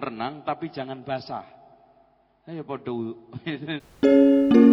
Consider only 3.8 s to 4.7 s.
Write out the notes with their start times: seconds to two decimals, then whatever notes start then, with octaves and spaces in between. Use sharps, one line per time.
4.03 C#4 G#4 C#5
4.51 A#3 C#4 F4 A#4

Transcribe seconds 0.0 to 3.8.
renang tapi jangan basah. Ayo podo